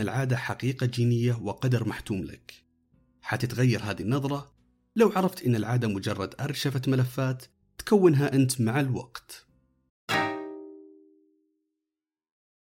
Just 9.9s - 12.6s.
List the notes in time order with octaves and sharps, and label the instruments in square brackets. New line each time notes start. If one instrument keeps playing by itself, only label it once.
[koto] D#4 E4 G4 C#5 E5 F5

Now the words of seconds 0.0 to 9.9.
العادة حقيقة جينية وقدر محتوم لك. حتتغير هذه النظرة لو عرفت أن العادة مجرد أرشفة ملفات تكونها أنت مع الوقت.